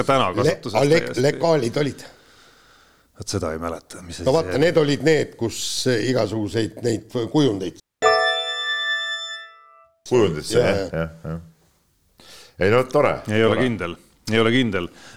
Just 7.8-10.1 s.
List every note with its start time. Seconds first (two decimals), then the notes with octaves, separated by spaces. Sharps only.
8.02 A4 B4 E5 F#5 D6 A6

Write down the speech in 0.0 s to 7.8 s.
ka täna Le- kasutuses le- täiesti. legaalid olid vot seda ei mäleta, mis no vaata, need olid need, kus igasuguseid neid kujundeid.